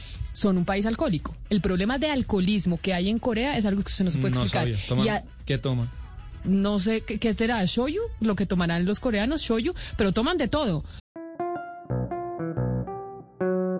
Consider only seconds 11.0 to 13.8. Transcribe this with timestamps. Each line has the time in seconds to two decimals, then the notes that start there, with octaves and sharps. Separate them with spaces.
11.16 E4
11.40 F4
11.56 F5
11.90 B1
12.11 F4
12.39 E3
12.57 B1
12.87 G4
13.41 F#3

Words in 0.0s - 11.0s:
Son un país alcohólico. El problema de alcoholismo que hay en Corea es algo que usted no se puede explicar. ¿Qué toma? No sé qué, será, shoyu, lo que tomarán los coreanos, shoyu, pero toman de todo.